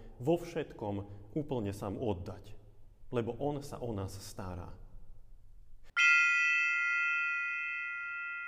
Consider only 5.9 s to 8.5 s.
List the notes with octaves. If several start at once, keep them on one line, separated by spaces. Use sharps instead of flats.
F6 B6 C7 D#7 E7 G7